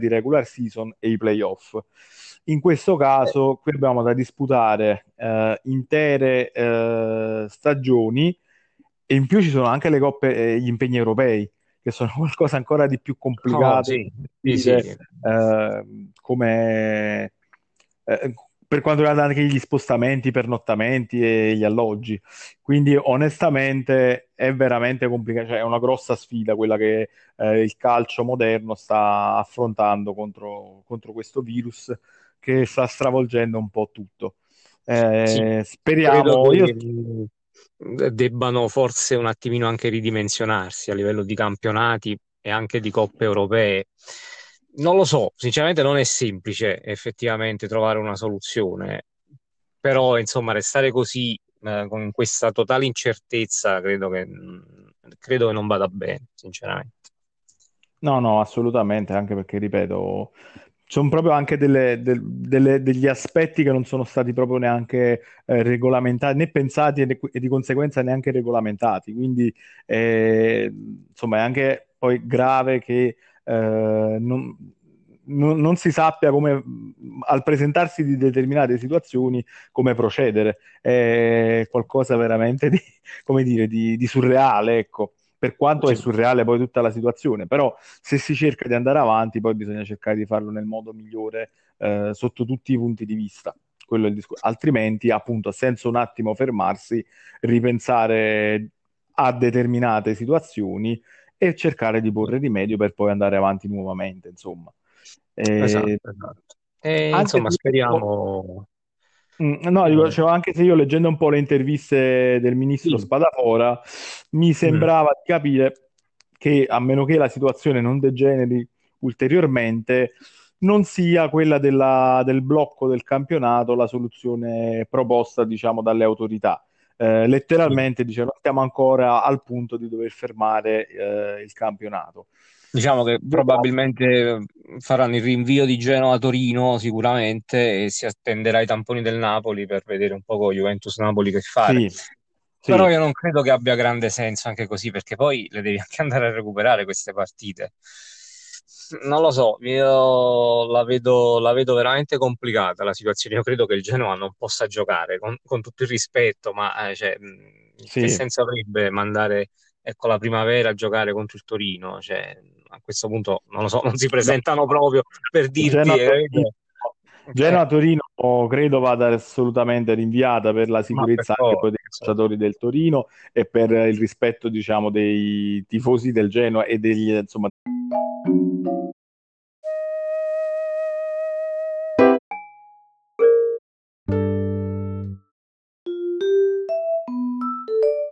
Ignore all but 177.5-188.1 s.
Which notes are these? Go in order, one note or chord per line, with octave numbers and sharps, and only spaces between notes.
B3
D#5 E5 G#5
F3 F#3 C4 C#4 F#4
E4 F4 C#5 F5
D#5
C4 E4 G4 B4 F#5
G#5
G#4 A#4 C5 D5
G2 D4 A4
F4
G4
E5
B3
E6
A4
D5